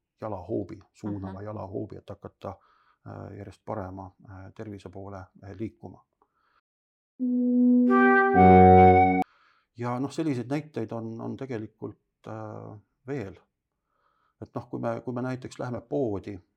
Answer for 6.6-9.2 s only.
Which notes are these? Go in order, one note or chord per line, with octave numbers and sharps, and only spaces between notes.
B3
G4
F#2 F#5